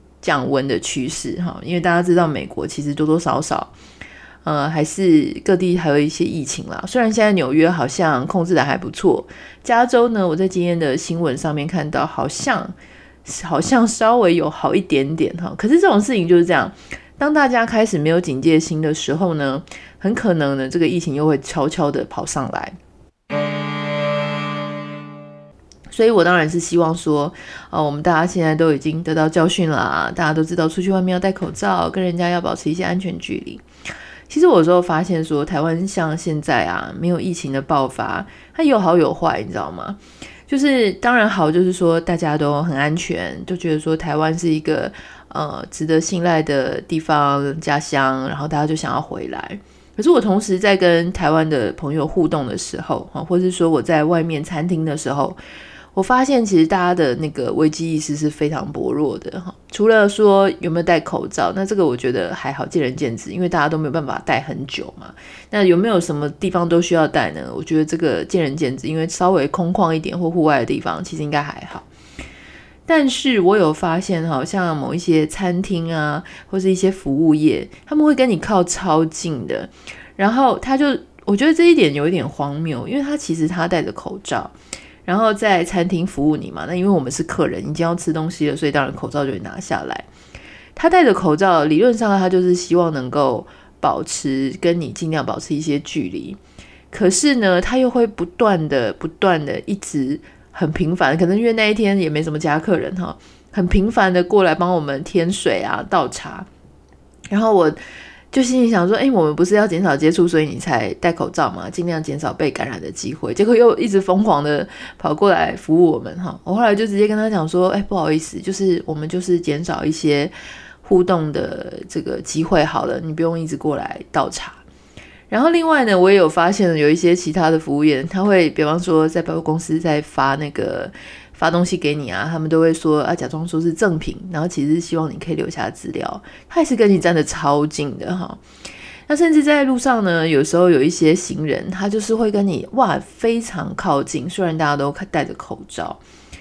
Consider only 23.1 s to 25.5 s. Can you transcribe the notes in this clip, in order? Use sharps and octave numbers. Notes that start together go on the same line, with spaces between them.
D3 G#3 D4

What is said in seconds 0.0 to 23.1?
降温的趋势哈。因为大家知道，美国其实多多少少，呃，还是各地还有一些疫情啦。虽然现在纽约好像控制得还不错，加州呢，我在今天的新闻上面看到好像。好像稍微有好一点点哈，可是这种事情就是这样，当大家开始没有警戒心的时候呢，很可能呢这个疫情又会悄悄的跑上来。